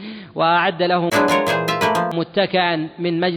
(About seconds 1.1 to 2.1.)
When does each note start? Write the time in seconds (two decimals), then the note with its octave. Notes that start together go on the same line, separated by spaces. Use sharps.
1.12 F#3 G#3 B3 D4 E4 F#4
1.28 G#3 F4 A#4 C#5
1.47 A#2 E3 G#4 C5
1.68 F4 E5
1.81 A3 A#3 B4
1.95 F3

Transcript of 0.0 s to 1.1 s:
وأعد له